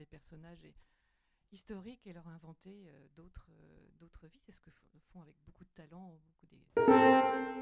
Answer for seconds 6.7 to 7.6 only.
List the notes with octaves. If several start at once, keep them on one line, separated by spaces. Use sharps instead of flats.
A#4
C4 A4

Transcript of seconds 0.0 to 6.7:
des personnages historiques et leur inventer d'autres d'autres vies. C'est ce que font avec beaucoup de talent